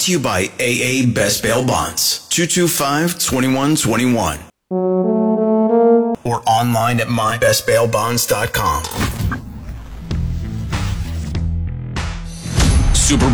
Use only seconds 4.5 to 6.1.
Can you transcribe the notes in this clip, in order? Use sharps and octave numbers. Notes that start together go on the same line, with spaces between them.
F#3
A3
A3
A#3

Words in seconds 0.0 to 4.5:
to you by AA Best Bail Bonds, 225-2121,